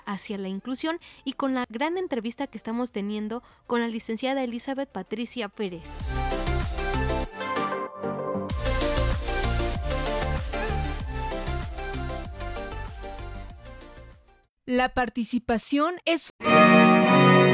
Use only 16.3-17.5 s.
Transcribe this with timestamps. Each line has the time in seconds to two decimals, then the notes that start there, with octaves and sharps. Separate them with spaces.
16.45 D#3 F#3 A#3 D#5
17.04 C#3 F#3 B3 D#5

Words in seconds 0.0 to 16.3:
hacia la inclusión y con la gran entrevista que estamos teniendo con la licenciada Elizabeth Patricia Pérez? La participación es